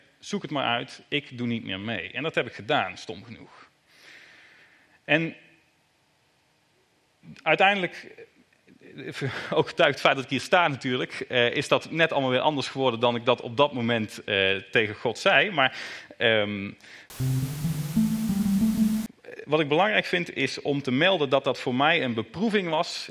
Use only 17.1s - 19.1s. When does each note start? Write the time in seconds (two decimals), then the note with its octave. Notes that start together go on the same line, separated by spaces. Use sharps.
17.20 C3
17.42 D3
17.64 E3
17.96 A3
18.29 G3
18.45 G3
18.61 A3
18.77 A3